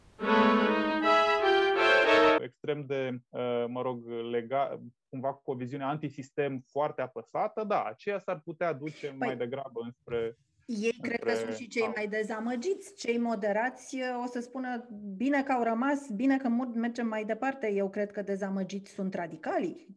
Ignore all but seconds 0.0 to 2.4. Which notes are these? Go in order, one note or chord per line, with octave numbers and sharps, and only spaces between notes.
G#3 A3 B3 A4 B4 C#5
D#4
G#4 E5 B5
F4 G4 G5
F4 A4 C5 C#5 E5 G5
D#4 A4 A#4 C#5 D#5 E5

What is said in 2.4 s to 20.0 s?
extrem de, mă rog, legal, cumva cu o viziune antisistem foarte apăsată, da, aceea s-ar putea duce păi, mai degrabă înspre ei cred că sunt și cei mai dezamăgiți, cei moderați o să spună bine că au rămas, bine că mergem mai departe. Eu cred că dezamăgiți sunt radicalii,